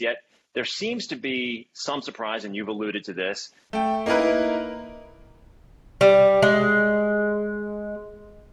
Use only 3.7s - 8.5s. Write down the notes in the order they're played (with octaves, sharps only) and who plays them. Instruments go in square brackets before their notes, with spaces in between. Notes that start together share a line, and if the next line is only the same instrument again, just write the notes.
[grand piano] A3 G5
A#3 D#4 E4 A#4 B4
[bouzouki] G3
G#3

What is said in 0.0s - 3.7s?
Yet there seems to be some surprise, and you've alluded to this.